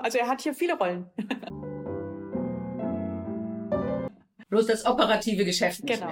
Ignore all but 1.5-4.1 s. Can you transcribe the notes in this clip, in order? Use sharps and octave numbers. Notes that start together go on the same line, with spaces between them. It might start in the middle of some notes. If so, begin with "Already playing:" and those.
Already playing: D2 D3 G3
B4
G2 E3 G3 B4
E2 B2 F#3 A3 C5
F#2 E3 A3 E5
A2 G3
D2 C3 F#3 D5
B4
C5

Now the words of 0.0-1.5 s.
Also er hat hier viele Rollen.